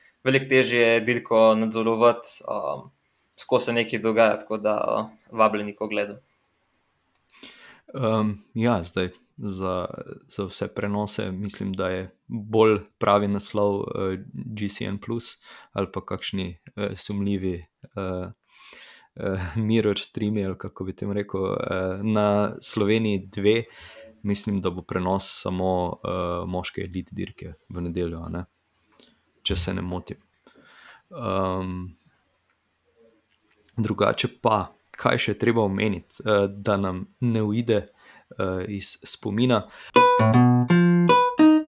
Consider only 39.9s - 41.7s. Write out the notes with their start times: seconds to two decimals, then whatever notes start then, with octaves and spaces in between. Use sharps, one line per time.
39.96 B4
40.19 A2
40.34 B2
40.70 F3
41.09 B4
41.39 D#4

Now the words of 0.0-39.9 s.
veliko težje je dirko nadzorovati, um, skozi se nekaj dogaja, tako da uh, vabljeni ko gledam. Um, ja, zdaj za, za vse prenose mislim, da je bolj pravi naslov uh, GCN, ali pa kakšni uh, sumljivi uh, mirror streami, kako bi tem rekel. Uh, na Sloveniji dve, mislim, da bo prenos samo uh, moške elite dirke v nedeljo če se ne motim. Um, drugače pa, kaj še treba omeniti, uh, da nam ne uide uh, iz spomina.